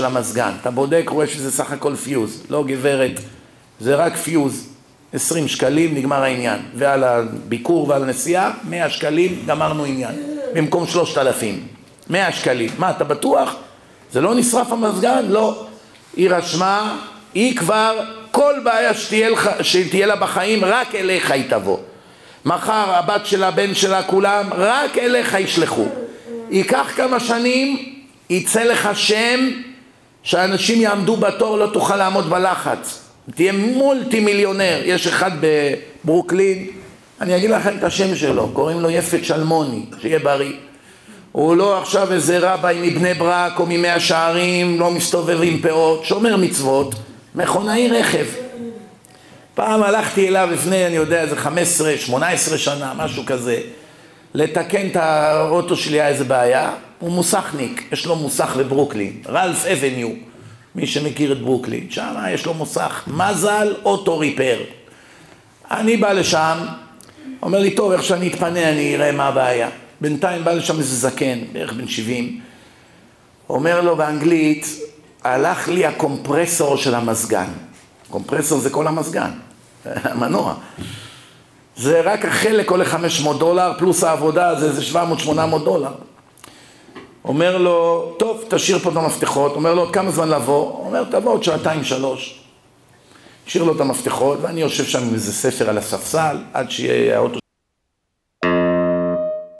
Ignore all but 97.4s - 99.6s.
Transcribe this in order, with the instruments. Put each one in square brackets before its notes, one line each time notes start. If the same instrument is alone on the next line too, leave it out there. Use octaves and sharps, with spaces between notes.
[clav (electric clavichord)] F2 [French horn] D#5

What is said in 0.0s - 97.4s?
המזגן, אתה בודק, רואה שזה סך הכל פיוז, לא גברת, זה רק פיוז, 20 שקלים, נגמר העניין. ועל הביקור ועל הנסיעה, 100 שקלים, גמרנו עניין. במקום 3,000. 100 שקלים. מה, אתה בטוח? זה לא נשרף המזגן? לא. היא רשמה, היא כבר, כל בעיה שתהיה, לך, שתהיה לה בחיים, רק אליך היא תבוא. מחר הבת שלה, הבן שלה, כולם, רק אליך ישלחו. ייקח כמה שנים, יצא לך שם שאנשים יעמדו בתור, לא תוכל לעמוד בלחץ. תהיה מולטי מיליונר, יש אחד בברוקלין, אני אגיד לכם את השם שלו, קוראים לו יפת שלמוני, שיהיה בריא. הוא לא עכשיו איזה רביי מבני ברק או ממאה שערים, לא מסתובב עם פאות, שומר מצוות, מכונאי רכב. פעם הלכתי אליו לפני, אני יודע, איזה 15, 18 שנה, משהו כזה, לתקן את האוטו שלי, היה איזה בעיה, הוא מוסכניק, יש לו מוסך בברוקלין, רלף אבניו. מי שמכיר את ברוקלין, שם יש לו מוסך, מזל אוטו ריפר. אני בא לשם, אומר לי, טוב, איך שאני אתפנה אני אראה מה הבעיה. בינתיים בא לשם איזה זקן, בערך בן 70, אומר לו באנגלית, הלך לי הקומפרסור של המזגן. קומפרסור זה כל המזגן, המנוע. זה רק החלק עולה 500 דולר, פלוס העבודה זה איזה 700-800 דולר. אומר לו, טוב, תשאיר פה את המפתחות, אומר לו, עוד כמה זמן לבוא? אומר, תבוא עוד שעתיים, שלוש. השאיר לו את המפתחות, ואני יושב שם עם איזה ספר על הספסל, עד שהאוטו